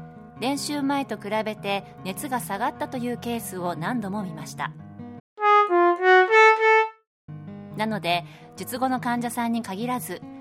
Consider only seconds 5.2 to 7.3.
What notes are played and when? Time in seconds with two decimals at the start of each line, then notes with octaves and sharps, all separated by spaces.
5.40 G#4
5.69 F4
6.00 F#4
6.30 A4
6.59 A4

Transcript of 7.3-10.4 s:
なので術後の患者さんに限らず